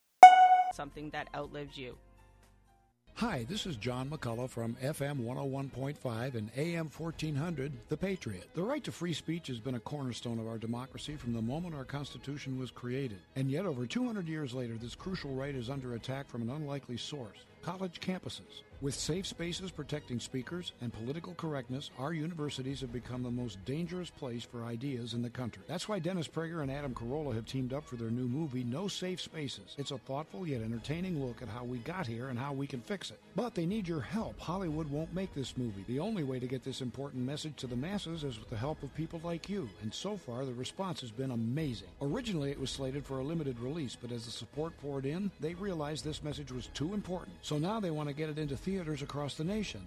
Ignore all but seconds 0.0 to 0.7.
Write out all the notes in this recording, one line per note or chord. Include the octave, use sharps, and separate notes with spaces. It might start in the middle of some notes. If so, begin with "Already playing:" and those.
F#5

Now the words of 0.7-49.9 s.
something that outlives you. Hi, this is John McCullough from FM 101.5 and AM 1400, The Patriot. The right to free speech has been a cornerstone of our democracy from the moment our Constitution was created. And yet, over 200 years later, this crucial right is under attack from an unlikely source college campuses. With safe spaces protecting speakers and political correctness, our universities have become the most dangerous place for ideas in the country. That's why Dennis Prager and Adam Carolla have teamed up for their new movie, No Safe Spaces. It's a thoughtful yet entertaining look at how we got here and how we can fix it. But they need your help. Hollywood won't make this movie. The only way to get this important message to the masses is with the help of people like you, and so far the response has been amazing. Originally, it was slated for a limited release, but as the support poured in, they realized this message was too important. So now they want to get it into theaters across the nation.